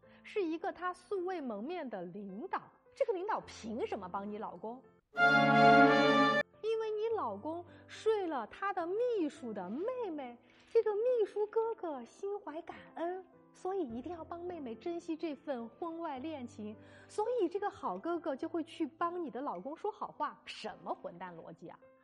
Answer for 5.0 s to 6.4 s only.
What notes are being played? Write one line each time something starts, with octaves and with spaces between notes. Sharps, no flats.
D3 A3 C#4 F5
F5
D5